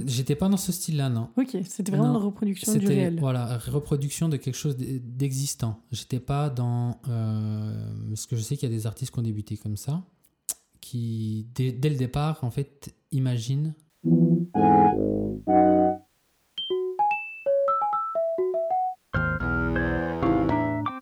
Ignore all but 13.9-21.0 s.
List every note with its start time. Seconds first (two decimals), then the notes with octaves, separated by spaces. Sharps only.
14.05 E3 F3 B3
14.55 E2 G#2 C4 A4 F#5 G#5
14.92 G#1
15.48 F#2 D#4 D#5 F#5
16.58 G7
16.70 F#4
16.99 G#5
17.11 E7
17.46 C#5
17.68 E6
17.81 G#5
17.93 E6
18.15 E5
18.38 F#4
18.54 E5
18.71 F#5
19.14 G#1 D#2 C5 F6
19.40 B1 E2 F6
19.76 C5 D5 G#6
20.23 G#1 C3 D#4 E4 F5 C#6
20.50 A2 D4 E5 A#5
20.86 C4 G5 D6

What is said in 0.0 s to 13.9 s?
J'étais pas dans ce style-là, non. Ok, c'était vraiment Non, la reproduction du réel. voilà reproduction de quelque chose d'existant. J'étais pas dans euh, parce que je sais qu'il y a des artistes qui ont débuté comme ça, qui dès, dès le départ en fait imaginent